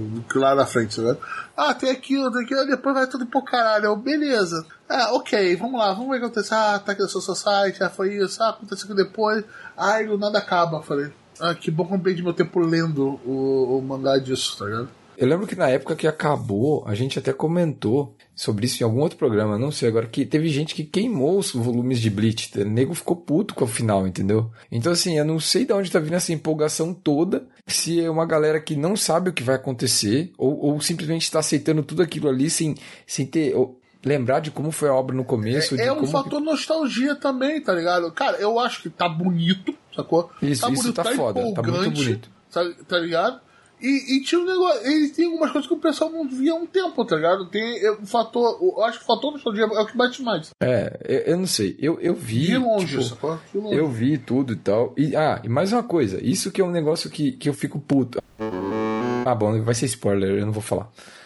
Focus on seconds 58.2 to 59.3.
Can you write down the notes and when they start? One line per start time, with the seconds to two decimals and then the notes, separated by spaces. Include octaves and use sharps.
58.40 A2
58.51 F#2
58.61 G2
58.71 A2
59.01 B2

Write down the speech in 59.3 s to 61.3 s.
Ah, bom, vai ser spoiler, eu não vou falar.